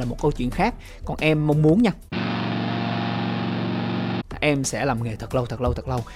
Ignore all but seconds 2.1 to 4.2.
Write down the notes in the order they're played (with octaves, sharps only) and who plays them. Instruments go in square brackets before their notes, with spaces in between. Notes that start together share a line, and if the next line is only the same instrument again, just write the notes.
[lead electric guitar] F#2 A#2